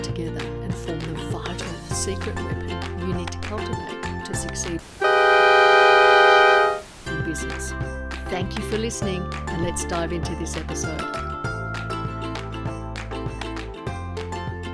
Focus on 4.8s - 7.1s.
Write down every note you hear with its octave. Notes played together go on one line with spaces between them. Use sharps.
G4 G#4 B4 D#5 F5 G5